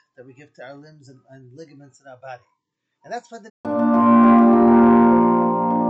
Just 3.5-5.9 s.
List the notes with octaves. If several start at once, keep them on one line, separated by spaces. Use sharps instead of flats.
A#2 D4
D4
A#2 F4
G4
G3 F4
G4
A#3 G4
A#4
F3 G4
F3
A#3
D4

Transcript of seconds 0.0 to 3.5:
that we give to our limbs and, and ligaments in our body, and that's by the